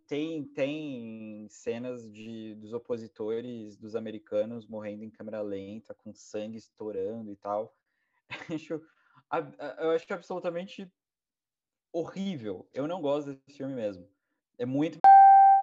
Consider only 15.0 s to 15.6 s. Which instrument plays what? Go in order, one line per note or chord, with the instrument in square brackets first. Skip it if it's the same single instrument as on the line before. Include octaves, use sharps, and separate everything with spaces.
[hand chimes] G5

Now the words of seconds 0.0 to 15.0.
tem, tem cenas de, dos opositores dos americanos morrendo em câmera lenta, com sangue estourando e tal. Acho, eu acho absolutamente horrível. Eu não gosto desse filme mesmo. É muito